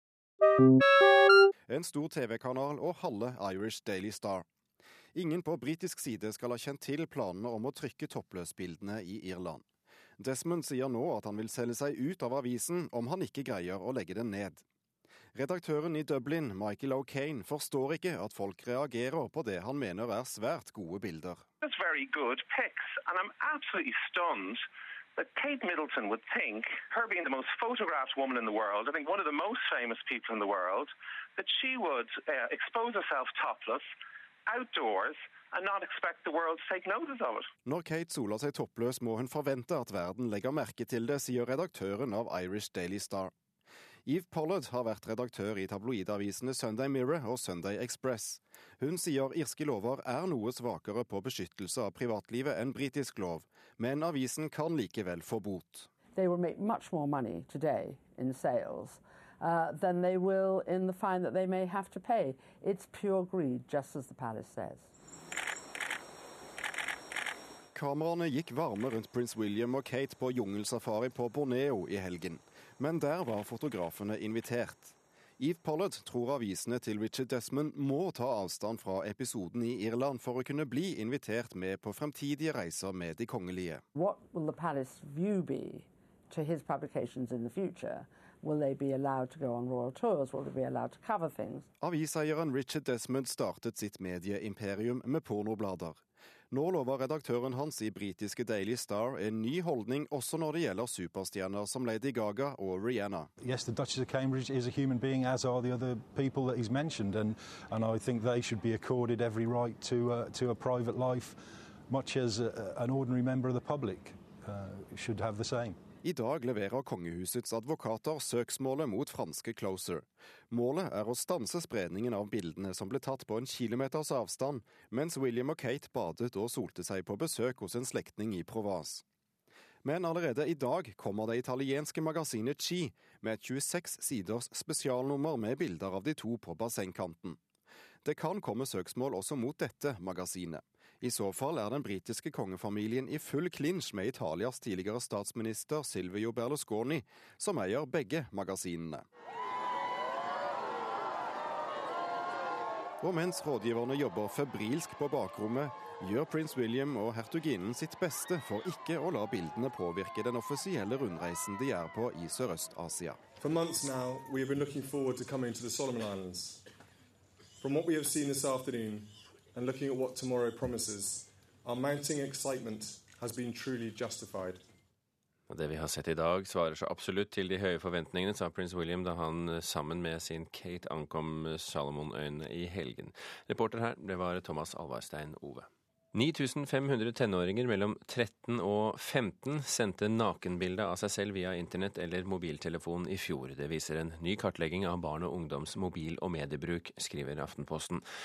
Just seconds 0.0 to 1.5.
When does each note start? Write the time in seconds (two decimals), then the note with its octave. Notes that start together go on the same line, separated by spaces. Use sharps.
0.41 G4 D#5
0.59 C3
0.81 C#5 E6
1.01 G4
1.29 F6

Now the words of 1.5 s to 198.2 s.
en stor TV-kanal og halve Irish Daily Star. Ingen på britisk side skal ha kjent til planene om å trykke toppløsbildene i Irland. Desmond sier nå at han vil selge seg ut av avisen om han ikke greier å legge den ned. Redaktøren i Dublin, Michael O'Kane, forstår ikke at folk reagerer på det han mener er svært gode bilder. That Kate Middleton would think, her being the most photographed woman in the world, I think one of the most famous people in the world, that she would uh, expose herself topless outdoors and not expect the world to take notice of it. Når Kate soler seg toppløs, må hun forvente at verden legger merke til det, sier redaktøren av Irish Daily Star. Eve Pollard har vært redaktør i tabloidavisene Sunday Mirror og Sunday Express. Hun sier irske lover er noe svakere på beskyttelse av privatlivet enn britisk lov, men avisen kan likevel få bot. They will make much more money today in sales uh, than they will in the fine that they may have to pay. It's pure greed, just as the palace says. Kameraene gikk varme rundt prins William og Kate på jungelsafari på Borneo i helgen. Men der var fotografene invitert. Eve Pollard tror avisene til Richard Desmond må ta avstand fra episoden i Irland for å kunne bli invitert med på fremtidige reiser med de kongelige. Hva vil the palace view be to his publications in the Aviseieren Richard Desmond startet sitt medieimperium med pornoblader. Nå lover redaktøren hans i britiske Daily Star en ny holdning også når det gjelder superstjerner som Lady Gaga og Rihanna. Yes, the Duchess of Cambridge is a human being, as are the other people that he's mentioned, and, and I think they should be accorded every right to, uh, to a private life, much as a, an ordinary member of the public uh, should have the same. I dag leverer kongehusets advokater søksmålet mot franske Closer. Målet er å stanse spredningen av bildene som ble tatt på en kilometers avstand mens William og Kate badet og solte seg på besøk hos en slektning i Provence. Men allerede i dag kommer det italienske magasinet Chi med et 26 siders spesialnummer med bilder av de to på bassengkanten. Det kan komme søksmål også mot dette magasinet. I så fall er den britiske kongefamilien i full klinsj med Italias tidligere statsminister Silvio Berlusconi, som eier begge magasinene. Og mens rådgiverne jobber febrilsk på bakrommet, gjør prins William og hertuginnen sitt beste for ikke å la bildene påvirke den offisielle rundreisen de er på i Sørøst-Asia. For måneder nå har vi sett to coming to the Solomon Islands. Fra what vi har sett this afternoon, and looking at what tomorrow promises, our mounting excitement has been truly justified. Og Det vi har sett i dag, svarer så absolutt til de høye forventningene, sa prins William da han eh, sammen med sin Kate ankom Salomonøyene i helgen. Reporter her, det var Thomas Alvarstein Ove. 9500 tenåringer mellom 13 og 15 sendte nakenbilde av seg selv via internett eller mobiltelefon i fjor. Det viser en ny kartlegging av barn og ungdoms mobil- og mediebruk, skriver Aftenposten.